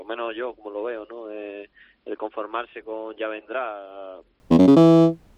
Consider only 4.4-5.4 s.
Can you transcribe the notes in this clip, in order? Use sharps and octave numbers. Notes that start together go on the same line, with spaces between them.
E2
F#2
C#3
E3